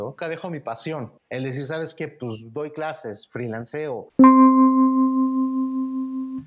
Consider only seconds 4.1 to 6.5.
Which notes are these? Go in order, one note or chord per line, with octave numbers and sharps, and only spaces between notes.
C4 C6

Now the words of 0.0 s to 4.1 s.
Nunca dejo mi pasión. El decir, ¿sabes qué? Pues doy clases, freelanceo.